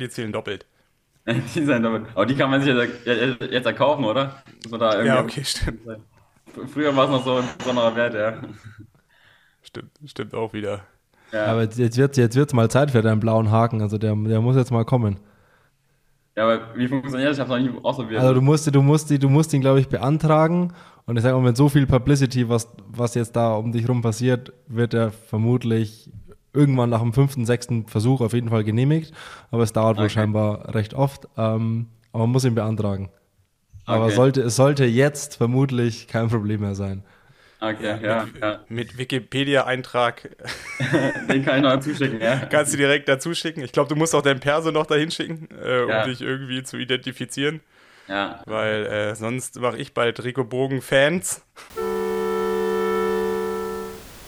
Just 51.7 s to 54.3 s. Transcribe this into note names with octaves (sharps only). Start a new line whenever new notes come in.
G3 F#4 A4